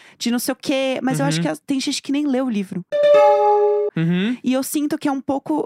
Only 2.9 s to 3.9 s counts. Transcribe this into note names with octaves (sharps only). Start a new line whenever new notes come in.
D5
D5
G#4